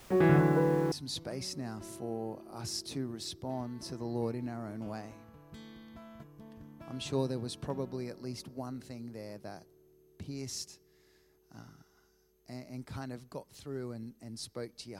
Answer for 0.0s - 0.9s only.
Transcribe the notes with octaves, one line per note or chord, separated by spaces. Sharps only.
F#3 F#4
E3
D3
E3 F#4
B4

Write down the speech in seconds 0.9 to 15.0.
some space now for us to respond to the Lord in our own way. I'm sure there was probably at least one thing there that pierced uh, and, and, kind of got through and, and spoke to your